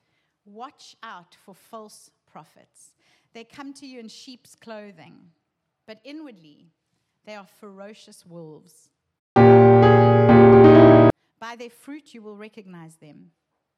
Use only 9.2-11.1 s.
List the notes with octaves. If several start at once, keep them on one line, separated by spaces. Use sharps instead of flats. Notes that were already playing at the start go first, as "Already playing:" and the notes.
A#2 G4
G#4
A#2 G4
G4
D#4
E4